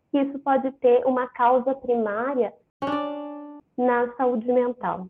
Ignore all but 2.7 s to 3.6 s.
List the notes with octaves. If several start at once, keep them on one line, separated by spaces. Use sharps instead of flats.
C#4
D4
D5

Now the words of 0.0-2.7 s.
que isso pode ter uma causa primária